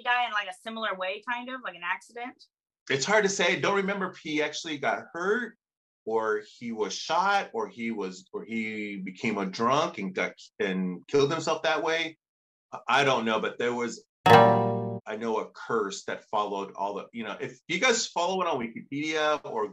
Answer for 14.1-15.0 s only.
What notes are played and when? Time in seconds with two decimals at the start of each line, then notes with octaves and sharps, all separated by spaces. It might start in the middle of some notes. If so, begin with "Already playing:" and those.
14.26 F#3
14.30 A#2
14.33 G3